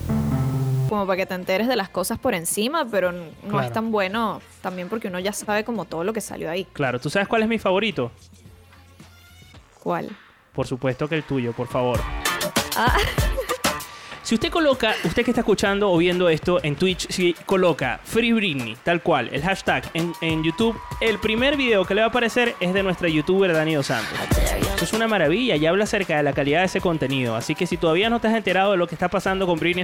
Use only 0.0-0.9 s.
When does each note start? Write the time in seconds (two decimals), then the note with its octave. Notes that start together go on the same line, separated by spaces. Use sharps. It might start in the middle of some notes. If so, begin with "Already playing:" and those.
Already playing: E1
0.09 D3 A3
0.31 C3 C4
0.54 C3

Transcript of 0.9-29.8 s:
como para que te enteres de las cosas por encima, pero no es tan bueno también porque uno ya sabe como todo lo que salió ahí. Claro, ¿tú sabes cuál es mi favorito? ¿Cuál? Por supuesto que el tuyo, por favor. Ah. Si usted coloca, usted que está escuchando o viendo esto en Twitch, si coloca Free Britney, tal cual, el hashtag en, YouTube, el primer video que le va a aparecer es de nuestra youtuber Dani Dos Santos. es una maravilla y habla acerca de la calidad de ese contenido. Así que si todavía no te has enterado de lo que está pasando con Britney